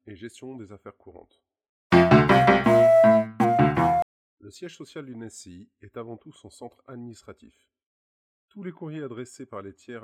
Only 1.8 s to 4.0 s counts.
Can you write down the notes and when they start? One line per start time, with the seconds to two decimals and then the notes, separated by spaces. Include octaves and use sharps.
1.92 F2 F3 E5
2.11 D2 D3
2.29 C2 C3 F5
2.47 C2 C3
2.66 A#2 E5
3.04 A2
3.40 A#2 G5
3.44 F5
3.59 D2 D3
3.77 E2 E3 F5